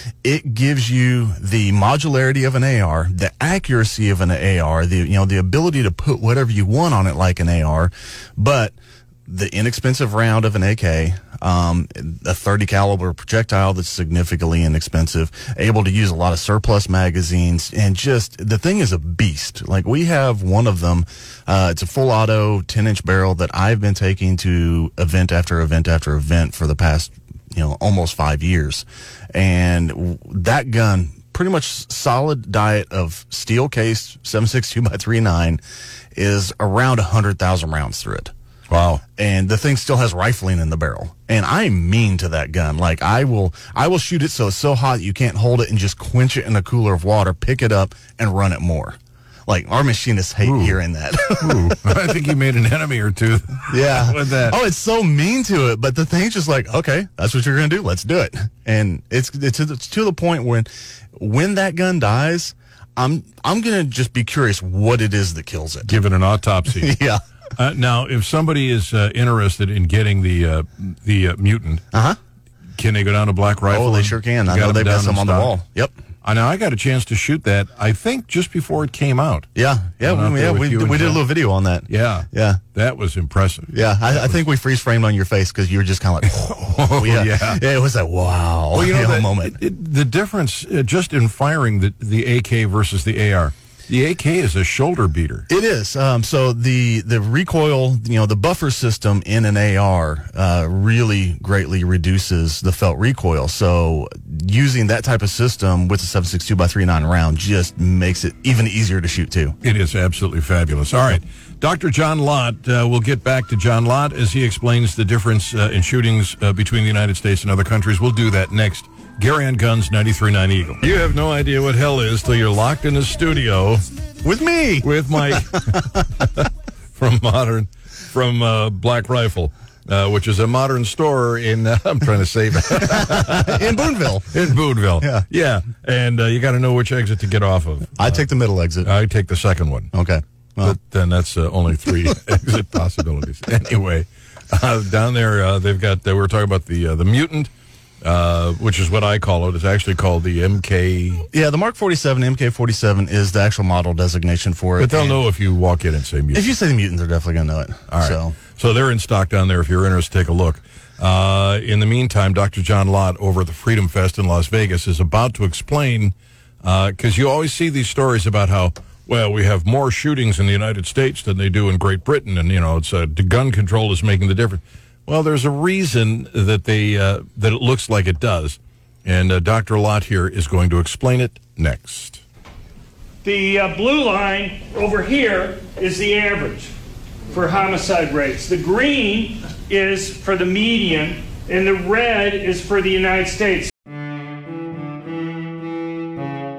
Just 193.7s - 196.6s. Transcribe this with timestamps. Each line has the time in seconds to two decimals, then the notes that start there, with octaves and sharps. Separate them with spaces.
193.88 D3
194.46 E3
194.74 D3
195.03 E3
195.60 E3
196.17 C#3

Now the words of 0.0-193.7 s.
it gives you the modularity of an AR, the accuracy of an AR, the you know the ability to put whatever you want on it like an AR, but the inexpensive round of an AK, um, a 30 caliber projectile that's significantly inexpensive, able to use a lot of surplus magazines, and just the thing is a beast. Like we have one of them. Uh, it's a full auto 10 inch barrel that I've been taking to event after event after event for the past, you know, almost five years. And that gun, pretty much solid diet of steel case 762 by 39 is around 100,000 rounds through it Wow. and the thing still has rifling in the barrel. And I'm mean to that gun. Like I will, I will shoot it so it's so hot you can't hold it and just quench it in a cooler of water, pick it up, and run it more. Like our machinists hate hearing that. Ooh, I think you made an enemy or two. yeah. With that. Oh, it's so mean to it, but the thing's just like, okay, that's what you're gonna do. Let's do it. And it's it's, it's to the point when when that gun dies, I'm I'm gonna just be curious what it is that kills it. Give it an autopsy. yeah. Uh, now, if somebody is uh, interested in getting the uh, the uh, mutant, Uh huh. can they go down to Black Rifle? Oh, they sure can. I know they've got some on the wall. Yep. I know. I got a chance to shoot that. I think just before it came out. Yeah, yeah, we, yeah. We, we did a little video on that. Yeah, Yeah, that was impressive. yeah. I, I think we freeze framed on your face because you were just kind of like, oh, yeah. yeah. It was like, wow. Well, you know that, moment. it- it- the difference uh, just in firing the the AK versus the AR. The AK is a shoulder beater. It is. Um, so the the recoil, you know, the buffer system in an AR uh, really greatly reduces the felt recoil. So using that type of system with the 7.62 by 39 round just makes it even easier to shoot too. It is absolutely fabulous. All right. Dr. John Lott, uh, we'll get back to John Lott as he explains the difference uh, in shootings uh, between the United States and other countries. We'll do that next. Gary on Guns, 93.9 Eagle. You have no idea what hell is till you're locked in a studio With me with Mike from Modern, from uh, Black Rifle, uh, which is a modern store in, uh, I'm trying to save it, in Boonville. in Boonville. Yeah. Yeah. And uh, you got to know which exit to get off of. I take the middle exit. I take the second one. Okay. Well, but then that's uh, only three exit possibilities. Anyway, uh, down there uh, they've got. Uh, we were talking about the uh, the mutant, uh, which is what I call it. It's actually called the MK. yeah, the Mark 47 MK47 is the actual model designation for it. But they'll know if you walk in and say mutant. If you say the mutants, they're definitely gonna know it. All right. So So they're in stock down there. If you're interested, take a look. Uh, in the meantime, Dr. John Lott over at the Freedom Fest in Las Vegas is about to explain because you always see these stories about how well we have more shootings in the United States than they do in Great Britain, and you know it's uh, the gun control is making the difference. Well, there's a reason that they uh, that it looks like it does, and uh, Dr. Lott here is going to explain it next. the uh, blue line over here is the average for homicide rates. The green is for the median, and the red is for the United States.